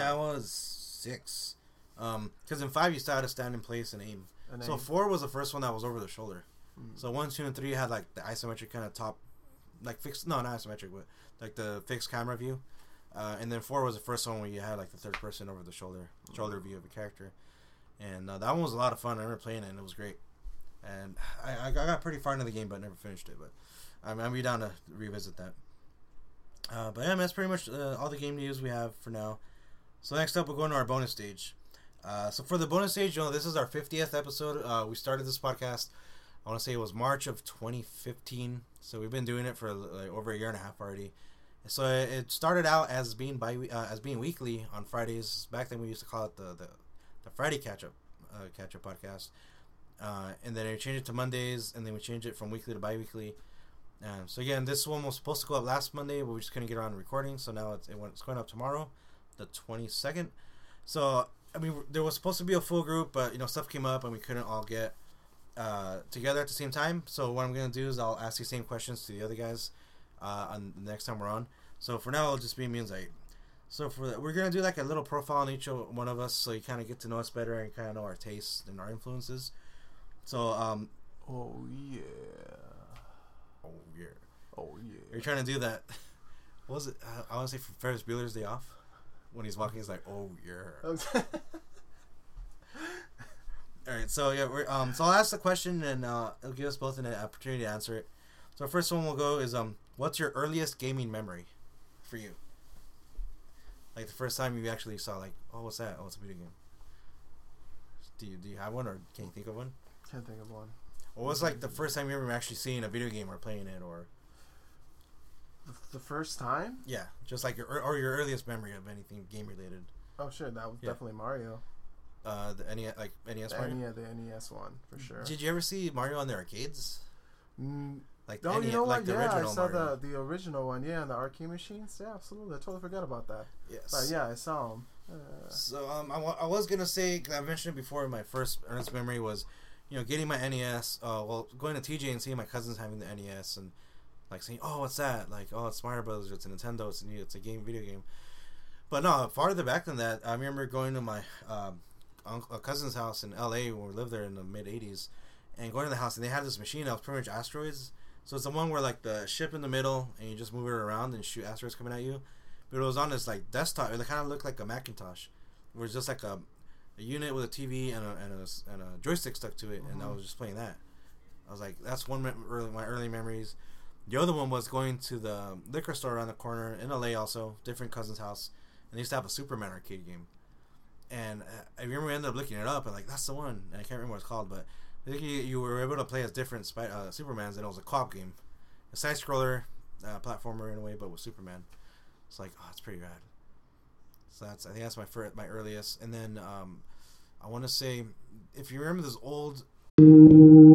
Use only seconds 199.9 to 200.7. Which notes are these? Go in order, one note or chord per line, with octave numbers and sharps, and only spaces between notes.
D#3
D#3